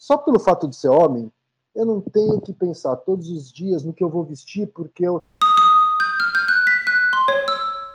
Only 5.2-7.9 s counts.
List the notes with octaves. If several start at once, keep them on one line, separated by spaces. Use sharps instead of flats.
D#6
D#6
G6
F6
G6
F#6
B6
F#6
C6
C#5
E6